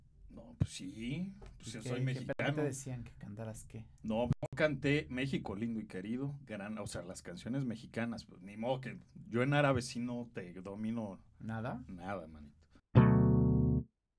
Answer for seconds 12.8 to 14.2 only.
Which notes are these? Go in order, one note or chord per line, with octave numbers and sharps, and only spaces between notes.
D2 B2 F#3 A3